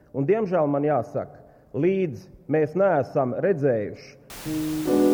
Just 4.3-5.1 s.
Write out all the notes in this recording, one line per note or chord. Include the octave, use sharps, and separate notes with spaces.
D#3
G#3 B3 D4 F#4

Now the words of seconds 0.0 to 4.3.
Un, diemžēl man jāsaka, līdz mēs neesam redzējuši